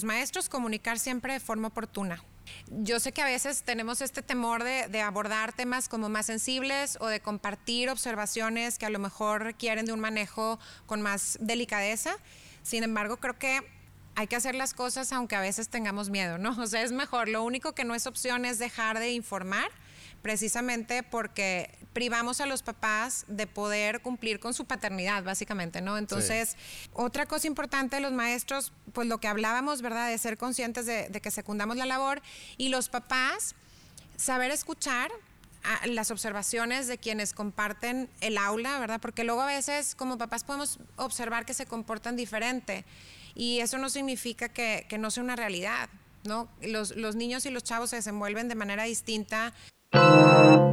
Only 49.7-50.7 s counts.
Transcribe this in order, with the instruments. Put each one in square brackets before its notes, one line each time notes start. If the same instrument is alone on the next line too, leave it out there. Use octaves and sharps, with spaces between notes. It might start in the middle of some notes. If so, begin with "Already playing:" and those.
[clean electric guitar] C#2 B4 C5 [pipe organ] D#3 E6 [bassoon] F3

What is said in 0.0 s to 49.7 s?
maestros comunicar siempre de forma oportuna yo sé que a veces tenemos este temor de, abordar temas como más sensibles o de compartir observaciones que a lo mejor requieren de un manejo con más delicadeza. Sin embargo, creo que hay que hacer las cosas aunque a veces tengamos miedo, ¿no? O sea, es mejor. Lo único que no es opción es dejar de informar, precisamente porque privamos a los papás de poder cumplir con su paternidad, básicamente, ¿no? Entonces, otra cosa importante de los maestros, pues lo que hablábamos, ¿verdad? De ser conscientes de, de que secundamos la labor y los papás, saber escuchar, las observaciones de quienes comparten el aula, ¿verdad? Porque luego a veces como papás podemos observar que se comportan diferente y eso no significa que, que no sea una realidad. ¿No? Los, los, niños y los chavos se desenvuelven de manera distinta